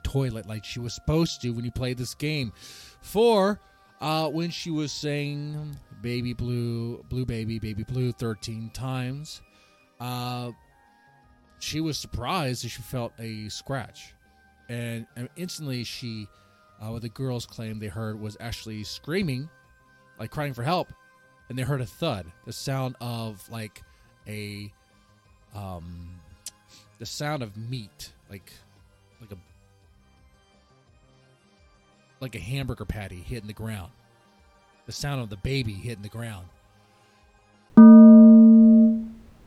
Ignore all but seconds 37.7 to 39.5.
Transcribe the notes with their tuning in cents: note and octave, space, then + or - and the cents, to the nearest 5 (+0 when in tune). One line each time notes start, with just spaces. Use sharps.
A3 +35